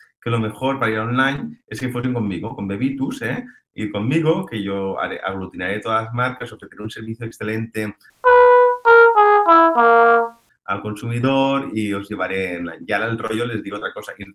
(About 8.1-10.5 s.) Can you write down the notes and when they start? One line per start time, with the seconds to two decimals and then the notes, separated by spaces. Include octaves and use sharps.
8.26 B4
8.86 A#4
9.16 G#4
9.47 E4
9.77 A#3